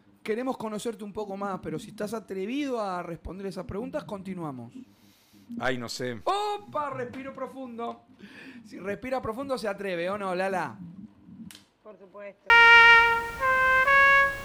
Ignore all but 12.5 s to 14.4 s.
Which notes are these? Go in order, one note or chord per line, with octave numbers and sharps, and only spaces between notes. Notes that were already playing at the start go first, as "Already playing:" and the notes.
Already playing: A#4
C5
C#5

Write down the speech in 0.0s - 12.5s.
queremos conocerte un poco más, pero si estás atrevido a responder esas preguntas, continuamos. Ay, no sé. ¡Opa! Respiro profundo. Si respira profundo se atreve, ¿o no, Lala? Por supuesto.